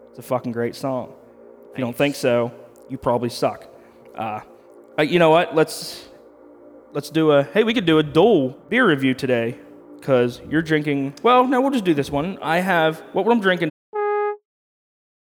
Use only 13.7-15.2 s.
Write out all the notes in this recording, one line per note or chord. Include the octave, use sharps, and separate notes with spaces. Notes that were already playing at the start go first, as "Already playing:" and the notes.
G#4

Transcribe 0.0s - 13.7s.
It's a fucking great song. If you don't think so, you probably suck. Uh, uh, you know what? Let's let's do a hey we could do a dual beer review today because you're drinking well no we'll just do this one i have what i'm drinking